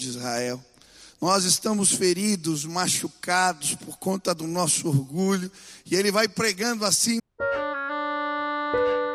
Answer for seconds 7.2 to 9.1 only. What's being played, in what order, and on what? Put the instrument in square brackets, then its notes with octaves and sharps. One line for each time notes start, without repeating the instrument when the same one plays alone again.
[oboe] A#4 [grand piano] C#5
[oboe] D4
C#4
D4
[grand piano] B4